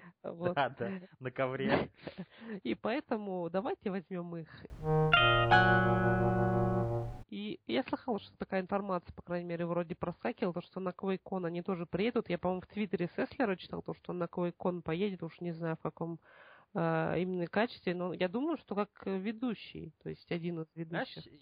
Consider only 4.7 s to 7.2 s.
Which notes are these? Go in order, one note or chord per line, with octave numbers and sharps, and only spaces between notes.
D#3
A#2 D#5 F5
F#3 F#5 G#5 F#6